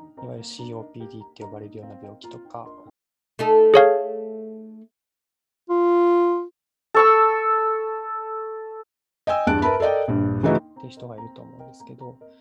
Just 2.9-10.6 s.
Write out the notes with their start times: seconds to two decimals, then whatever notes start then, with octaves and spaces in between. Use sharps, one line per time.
3.39 A3 D#4 A4
3.74 G#4 C#5 F5
5.70 F4
6.94 A4 C#6 E6
9.27 D#5 G5 G#5 E6
9.47 E2 G2 A5 F#6 D7
9.62 A#4 B4 E5 A5 B5
9.80 A4 A#4 D5 D#5 G5
10.08 A#1 G2
10.43 C#3 E3 A3 D#4 E4 F#4